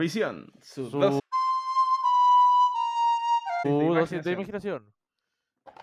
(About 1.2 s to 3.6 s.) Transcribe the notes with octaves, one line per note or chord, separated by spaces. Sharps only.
C6
B5
A#5
G5
F5